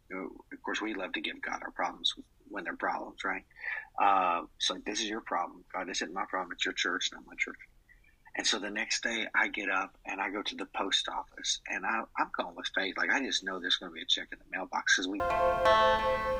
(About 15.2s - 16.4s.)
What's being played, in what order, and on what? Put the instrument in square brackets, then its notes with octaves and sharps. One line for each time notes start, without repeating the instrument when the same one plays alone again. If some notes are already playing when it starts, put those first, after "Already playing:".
Already playing: [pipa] F4 [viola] C5
[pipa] A3
A3
A3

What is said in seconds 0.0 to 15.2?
Of course, we love to give God our problems when they're problems, right? Uh, so this is your problem. God, this isn't my problem. It's your church, not my church. And so the next day I get up and I go to the post office and I, I'm going with faith. Like I just know there's going to be a check in the mailbox because we